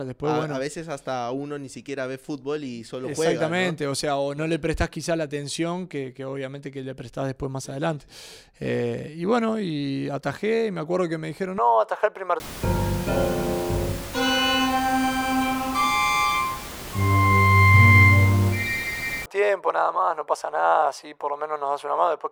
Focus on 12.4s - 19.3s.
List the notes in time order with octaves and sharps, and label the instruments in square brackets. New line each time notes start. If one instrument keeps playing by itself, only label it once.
[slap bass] G1 A#2 F3 [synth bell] F#3 F4 C5
[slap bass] D#1 B1 [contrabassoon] F2 [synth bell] C5 C#5 E5
[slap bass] G#1 F#2
[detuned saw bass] C4 [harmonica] B4 C5
[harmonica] G5
G#5 C6 D6
[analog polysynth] G2 [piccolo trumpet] C6
[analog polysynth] G2 A#2
A#6 C7 D7